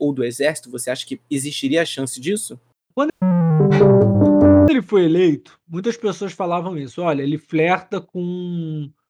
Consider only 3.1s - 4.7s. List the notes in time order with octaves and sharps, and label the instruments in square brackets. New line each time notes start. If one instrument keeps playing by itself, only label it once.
[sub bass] F#3
F3
E3
D#3
[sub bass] D3 [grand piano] G3
[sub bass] D3
[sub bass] C#3 [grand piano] G3
[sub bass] B2
[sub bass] A2 [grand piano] G3
[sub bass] G#2
[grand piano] D4
[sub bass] F#2 [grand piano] D4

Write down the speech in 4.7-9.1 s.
ele foi eleito, muitas pessoas falavam isso. Olha, ele flerta com,